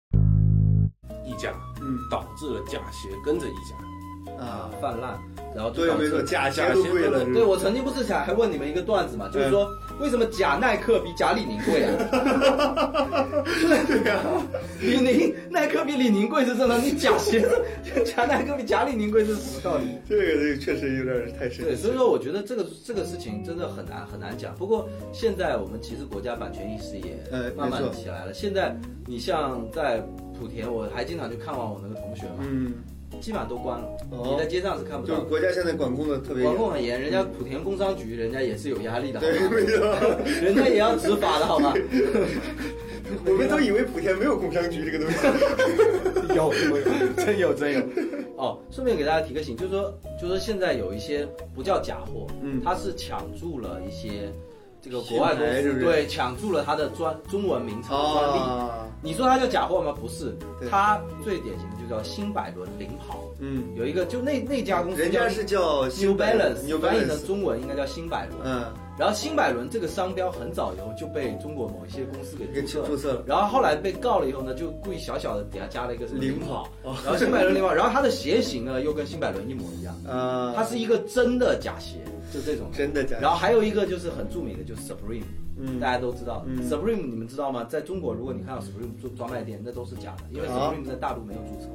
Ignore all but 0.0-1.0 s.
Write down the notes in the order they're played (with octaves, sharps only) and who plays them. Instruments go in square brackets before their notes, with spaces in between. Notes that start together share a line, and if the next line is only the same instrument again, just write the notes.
[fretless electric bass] G#1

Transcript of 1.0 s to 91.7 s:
溢价，嗯导致了假鞋跟着溢价。啊，泛滥，然后就对，没错，假鞋都贵了。对，我曾经不是想还问你们一个段子嘛，就是说为什么假耐克比假李宁贵啊？对呀，李宁耐克比李宁贵是正常，你假鞋子假耐克比假李宁贵这是什么道理？这个这个确实有点太深对，奇。所以说我觉得这个这个事情真的很难很难讲。不过现在我们其实国家版权意识也呃慢慢起来了。现在你像在莆田，我还经常去看望我那个同学嘛，嗯，基本上都关了，哦你在街上是看不就是到的。国家现在管控的特别管。控很严，人家莆田工商局，人家也是有压力的，对，吗？没错。人家也要执法的好吗？我们都以为莆田没有工商局这个东西。有有，真有真有。哦，顺便给大家提个醒，就是说，就是说现在有一些不叫假货，嗯它是抢注了一些这个国外公司，对，抢注了它的专中文名称专利。啊，你说它叫假货吗？不是对，它最典型的就叫新百伦领跑，嗯，有一个就那那家公司叫人家是叫 New Balance，翻译成。中文应该叫新百伦。嗯，然后新百伦这个商标很早以后就被中国某一些公司给给注册了注册了。然后后来被告了以后呢，就故意小小的给它加了一个领跑跑，然后新百伦领跑，然后它的鞋型呢又跟新百伦一模一样，呃， 它是一个真的假鞋，就这种。真的假？然后还有一个就是很著名的，就是 Supreme，嗯大家都知道嗯，Supreme 你们知道吗？在中国如果你看到 Supreme 专专卖店，那都是假的，因为啊 Supreme 在大陆没有注册。